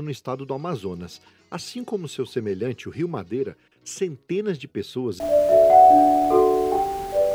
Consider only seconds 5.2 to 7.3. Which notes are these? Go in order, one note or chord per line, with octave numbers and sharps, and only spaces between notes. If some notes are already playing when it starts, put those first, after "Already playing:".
Already playing: D4 E5
D5
F#4 A4 E5
F#5
D4
F#4 A4
G4 G5
B4 D5